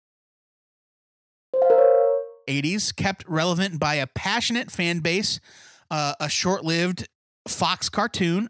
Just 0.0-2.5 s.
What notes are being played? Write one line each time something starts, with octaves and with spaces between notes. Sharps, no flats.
C5
F5
A#4
C#5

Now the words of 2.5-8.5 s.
80s, kept relevant by a passionate fan base, uh, a short lived Fox cartoon.